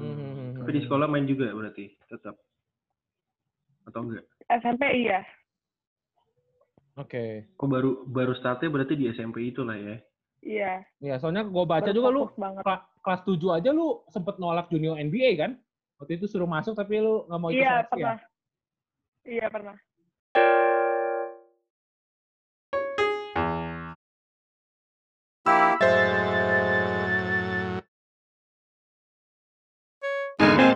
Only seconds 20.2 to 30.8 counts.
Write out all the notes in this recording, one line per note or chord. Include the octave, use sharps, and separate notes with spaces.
F4 A#4 C#5 D5 G5
C#5
G#4
E2
F3 A#3 D4 E4 G4 B5 E6
F#2 A2 F#3 G#3 C5 E5 A6
C#5
G#1 E2 D3 G#3 D#4 G#5 F6
A#2 G#3 C4 F5 G#5 A5